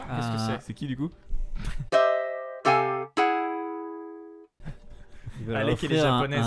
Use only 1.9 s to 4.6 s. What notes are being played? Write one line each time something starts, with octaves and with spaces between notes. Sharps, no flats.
G4 C5 D#5 E5
C3 G4 A4 F5 G5 G#5
E4 G#4 F#5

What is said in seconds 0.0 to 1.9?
Qu'est-ce que Ah. c'est? C'est qui du coup?